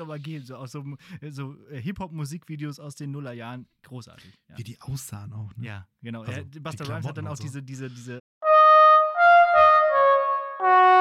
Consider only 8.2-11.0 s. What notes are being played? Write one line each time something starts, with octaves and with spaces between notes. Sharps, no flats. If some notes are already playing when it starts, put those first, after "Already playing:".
D#5
F5
D#5
C#5
F#4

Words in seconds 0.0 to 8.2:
noch mal gehen. So aus so, so äh, Hip-Hop-Musikvideos aus den Nullerjahren. Großartig. Ja, Wie die aussahen auch, ne? ja genau. Also, die Buster Rhymes hat dann auch so. diese, diese, diese,